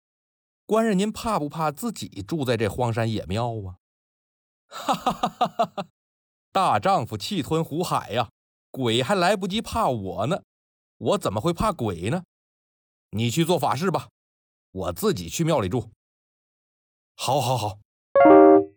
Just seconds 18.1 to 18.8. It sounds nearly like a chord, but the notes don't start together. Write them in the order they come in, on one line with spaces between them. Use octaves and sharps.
C#5 F5 D#4 G4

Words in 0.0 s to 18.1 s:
官人您怕不怕自己住在这荒山野庙啊？哈哈哈哈哈哈！大丈夫气吞虎海呀，鬼还来不及怕我呢，我怎么会怕鬼呢？你去做法事吧。我自己去庙里住。好，好，好，